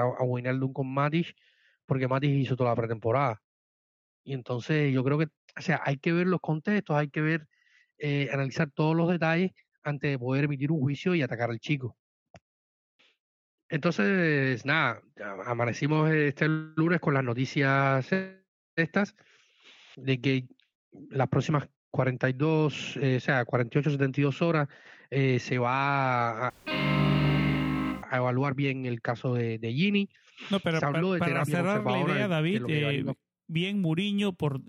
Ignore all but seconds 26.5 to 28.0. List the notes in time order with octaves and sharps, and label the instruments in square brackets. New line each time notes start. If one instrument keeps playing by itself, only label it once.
[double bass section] C#2 D3 G3 [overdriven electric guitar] C4 D#4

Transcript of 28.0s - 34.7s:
a, evaluar bien el caso de, de Gini. No, pero para, cerrar la idea, David, bien Muriño por,